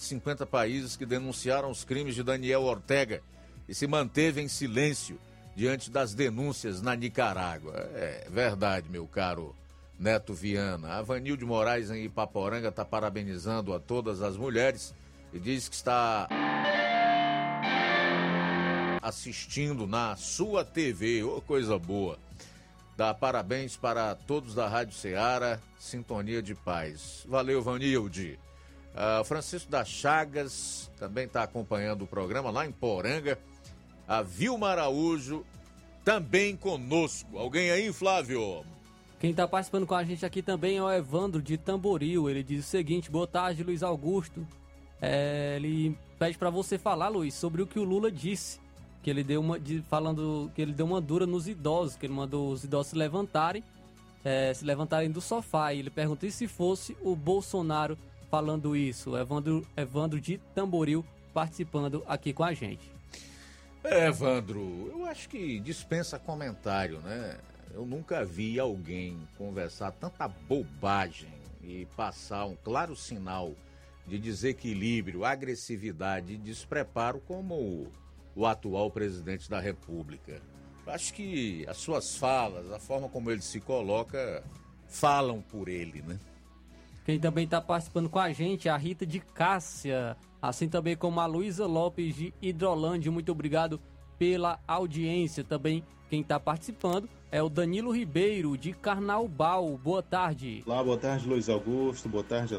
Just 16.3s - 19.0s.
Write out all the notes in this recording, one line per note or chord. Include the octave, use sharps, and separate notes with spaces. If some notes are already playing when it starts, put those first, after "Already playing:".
Already playing: D3 A3 D4 G5
D5
F5
F2 F3 A3 C4 G5
F5
D5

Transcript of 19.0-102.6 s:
assistindo na sua TV. Ô, oh, coisa boa. Dá parabéns para todos da Rádio Ceará, Sintonia de Paz. Valeu, Vanilde. Uh, Francisco das Chagas também está acompanhando o programa lá em Poranga. A Vilma Araújo também conosco. Alguém aí, Flávio? Quem está participando com a gente aqui também é o Evandro de Tamboril. Ele diz o seguinte: boa tarde, Luiz Augusto. É, ele pede para você falar, Luiz, sobre o que o Lula disse. Que ele deu uma. De, falando que ele deu uma dura nos idosos, que ele mandou os idosos se levantarem, é, se levantarem do sofá. E ele perguntou e se fosse o Bolsonaro falando isso. Evandro, Evandro de Tamboril participando aqui com a gente. É, Evandro, eu acho que dispensa comentário, né? Eu nunca vi alguém conversar tanta bobagem e passar um claro sinal de desequilíbrio, agressividade e despreparo como o, o atual presidente da República. Acho que as suas falas, a forma como ele se coloca, falam por ele, né? Quem também está participando com a gente é a Rita de Cássia, assim também como a Luísa Lopes de Hidrolândia. Muito obrigado pela audiência. Também quem está participando é o Danilo Ribeiro de Carnaubal. Boa tarde. Olá, boa tarde, Luiz Augusto. Boa tarde a